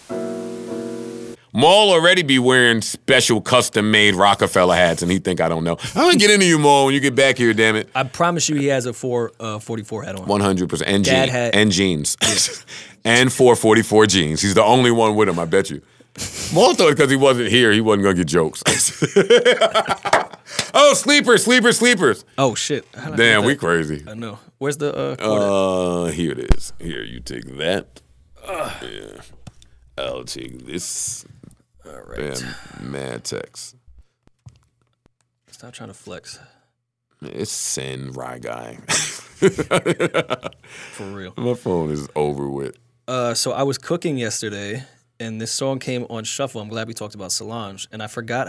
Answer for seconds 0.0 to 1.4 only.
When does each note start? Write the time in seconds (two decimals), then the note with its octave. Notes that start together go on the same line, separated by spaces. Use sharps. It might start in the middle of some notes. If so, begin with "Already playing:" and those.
0.09 B2 F#3 A#3 E4 E5 E6
0.67 B2 F#3 A#3 E4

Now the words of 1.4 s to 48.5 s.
Mal already be wearing special custom made Roc-A-Fella hats, and he think I don't know. I'm gonna get into you, Mal, when you get back here. Damn it. I promise you, he has a 4 uh, 44 hat on. One hundred percent, and jeans, hat. and jeans, and four forty four jeans. He's the only one with him. I bet you. Thought because he wasn't here, he wasn't gonna get jokes. oh, sleepers, sleepers, sleepers. Oh shit! How did I Damn, we that? crazy. I know. Where's the uh, quarter? Uh, here it is. Here, you take that. Yeah, I'll take this. All right. Bam, mad text. Stop trying to flex. It's send Rye guy. For real. My phone is over with. Uh, so I was cooking yesterday, and this song came on shuffle. I'm glad we talked about Solange, and I forgot